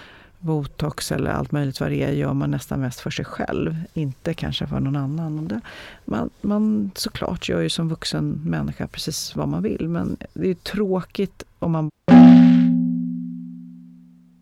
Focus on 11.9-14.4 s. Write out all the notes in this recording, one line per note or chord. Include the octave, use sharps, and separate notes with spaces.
F3 B3